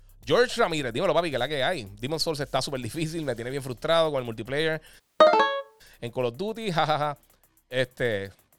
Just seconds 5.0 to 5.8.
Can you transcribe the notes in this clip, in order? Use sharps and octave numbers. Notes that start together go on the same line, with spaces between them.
D#5
F5
A4
C#5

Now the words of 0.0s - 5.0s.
George Ramírez, dímelo, papi, que la que hay. Demon Souls está súper difícil, me tiene bien frustrado con el multiplayer